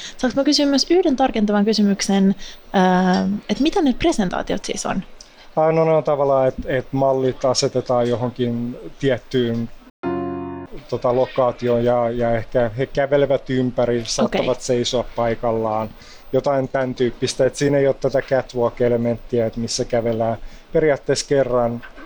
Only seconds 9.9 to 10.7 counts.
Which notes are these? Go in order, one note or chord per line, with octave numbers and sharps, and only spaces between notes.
F#2 C#3 F#3 F4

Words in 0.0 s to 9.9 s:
Saanko mä kysyä myös yhden tarkentavan kysymyksen, että mitä ne presentaatiot siis on? No ne on tavallaan, että, että mallit asetetaan johonkin tiettyyn